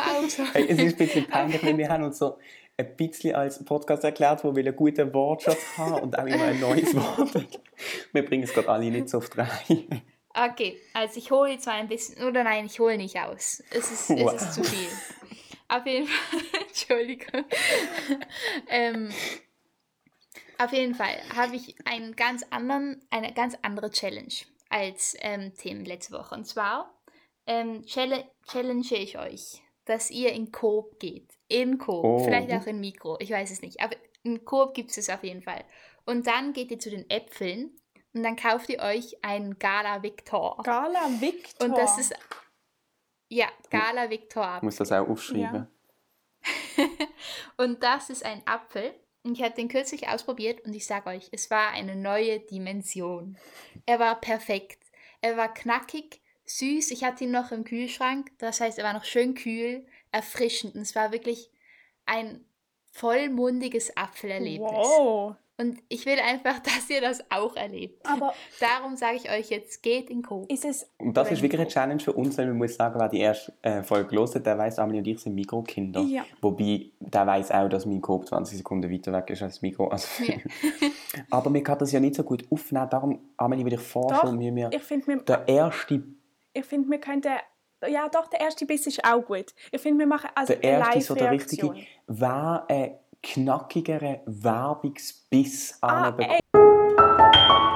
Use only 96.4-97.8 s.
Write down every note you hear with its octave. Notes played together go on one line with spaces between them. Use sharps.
G#4
E6
A5
G7
C#6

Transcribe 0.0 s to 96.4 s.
ausholen. Hey, es ist ein bisschen peinlich, weil wir haben uns so ein bisschen als Podcast erklärt, wo wir einen guten Wortschatz haben und auch immer ein neues Wort. Wir bringen es gerade alle nicht so oft rein. Okay, also ich hole zwar ein bisschen, oder nein, ich hole nicht aus. Es ist, Wow. es ist zu viel. Auf jeden Fall, Entschuldigung. ähm, auf jeden Fall habe ich einen ganz anderen, eine ganz andere Challenge als ähm, Themen letzte Woche. Und zwar ähm, challenge, challenge ich euch, dass ihr in Coop geht. In Coop, Oh. vielleicht auch in Mikro, ich weiß es nicht. Aber in Coop gibt es es auf jeden Fall. Und dann geht ihr zu den Äpfeln und dann kauft ihr euch einen Gala Victor. Gala Victor. Und das ist, ja, Gala Victor. Ich muss das auch aufschreiben. Und das ist ein Apfel. Und ich habe den kürzlich ausprobiert und ich sage euch, es war eine neue Dimension. Er war perfekt. Er war knackig, süß. Ich hatte ihn noch im Kühlschrank. Das heißt, er war noch schön kühl, erfrischend. Und es war wirklich ein vollmundiges Apfelerlebnis. Wow. Und ich will einfach, dass ihr das auch erlebt. Aber Darum sage ich euch jetzt, geht in Coop. ist es. Und das ist wirklich eine. Challenge für uns, weil man muss sagen, wer die erste äh, Folge gehört hat, der weiss, Amelie und ich sind Mikrokinder. Ja. Wobei, der weiss auch, dass mein Coop 20 Sekunden weiter weg ist als das Mikro. Also, Ja. Aber mir kann das ja nicht so gut aufnehmen. Darum, Amelie, würde ich vorschlagen, wir mir ich finde, wir, der erste, ich find, wir könnten. Ja, doch, der erste Biss ist auch gut. Ich finde, wir machen also der erste eine so der richtige, wer einen knackigeren Werbungsbiss Ah, anbekommt.